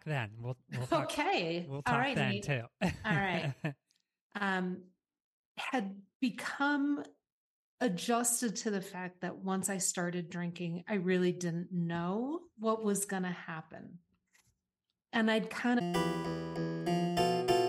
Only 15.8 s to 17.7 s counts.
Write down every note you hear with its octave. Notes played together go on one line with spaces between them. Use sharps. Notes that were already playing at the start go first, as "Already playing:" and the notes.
Already playing: F3
E2 G4 B4
E2
E2
F3
B2 F4 A4
B2 F4 A4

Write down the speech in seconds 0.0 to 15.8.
then. We'll, we'll talk, okay. We'll talk All right, then Nate. too. All right. Um, had become adjusted to the fact that once I started drinking, I really didn't know what was going to happen. And I'd kind